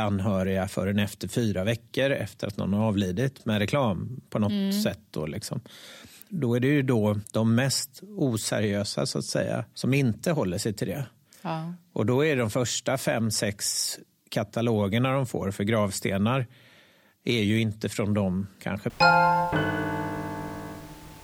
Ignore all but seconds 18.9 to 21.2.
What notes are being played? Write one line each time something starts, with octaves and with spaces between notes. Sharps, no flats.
E3 C5 F5 G#5 A5 F6
G1 D#3 F#6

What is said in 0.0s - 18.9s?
anhöriga förrän efter fyra veckor efter att någon har avlidit med reklam på något mm. sätt. Då, liksom. då är det ju då de mest oseriösa så att säga som inte håller sig till det. Ja. Och då är de första fem, sex katalogerna de får för gravstenar är ju inte från de kanske